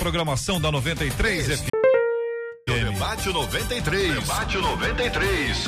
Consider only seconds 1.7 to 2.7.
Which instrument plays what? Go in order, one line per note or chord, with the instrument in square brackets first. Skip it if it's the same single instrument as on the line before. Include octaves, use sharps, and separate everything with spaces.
[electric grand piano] A4
C5
A#4